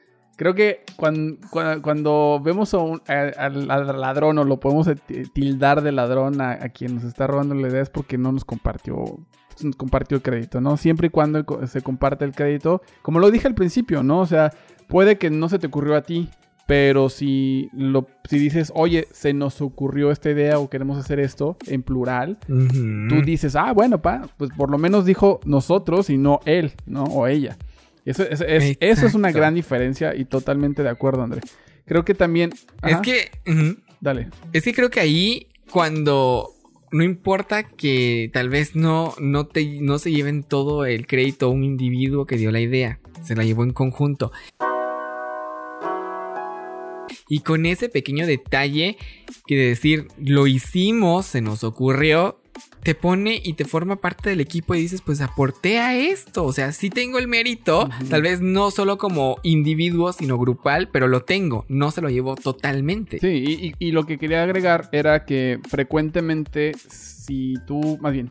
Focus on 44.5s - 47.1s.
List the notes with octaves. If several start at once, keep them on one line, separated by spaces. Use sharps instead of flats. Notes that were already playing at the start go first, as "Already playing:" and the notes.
B3 D#4 F#4 C5
F#3 E4 G#4
G#5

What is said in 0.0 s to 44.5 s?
Creo que cuando, cuando, vemos a un, al, ladrón o lo podemos ti- tildar de ladrón a, a quien nos está robando la idea es porque no nos compartió, nos compartió el crédito, ¿no? Siempre y cuando se comparte el crédito, como lo dije al principio, ¿no? O sea, puede que no se te ocurrió a ti, pero si, lo, si dices, oye, se nos ocurrió esta idea o queremos hacer esto en plural, tú dices, ah, bueno, pa, pues por lo menos dijo nosotros y no él, ¿no? O ella. Eso, es, es- eso es una gran diferencia y totalmente de acuerdo, André. Creo que también... Es que. Dale. Es que creo que ahí cuando no importa que tal vez no, no, te, no se lleven todo el crédito a un individuo que dio la idea, se la llevó en conjunto.